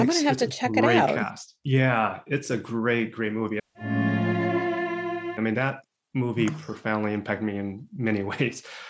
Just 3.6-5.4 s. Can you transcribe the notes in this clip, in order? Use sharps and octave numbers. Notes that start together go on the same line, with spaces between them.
A2 F3 G#3 C#4 F4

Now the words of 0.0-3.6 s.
I'm gonna have it's to check it out. Cast. Yeah, it's a great, great movie.